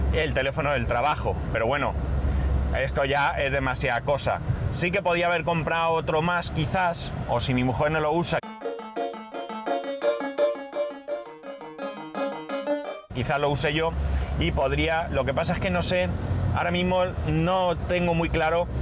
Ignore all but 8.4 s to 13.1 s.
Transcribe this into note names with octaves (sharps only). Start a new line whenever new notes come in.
A3
C#4 F4 A#4
A3
C#4 F4 A#4
A3
C#4 F4 A#4
A3
C#4 F4 A#4
C#4
F4 A#4 D5
C#4
F4 A#4 D5
C#4
F4 A#4 D5
C#4
F4 A#4 D5
D#3
G#3 C#4
D#3
G#3 C#4
D#3
G#3 C#4
D#3
G#3 C#4
D4
G4 C5 D#5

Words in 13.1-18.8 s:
quizás lo use yo y podría... Lo que pasa es que no sé, ahora mismo no tengo muy claro